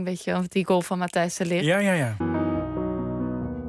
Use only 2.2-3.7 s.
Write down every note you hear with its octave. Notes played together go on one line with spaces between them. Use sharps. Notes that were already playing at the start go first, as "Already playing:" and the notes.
Already playing: F#2 E3 B3
D#4
B1
F#3
B2
B3
D#2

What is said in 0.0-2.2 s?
weet je, die goal van Matthijs de Ligt. Ja, ja, ja.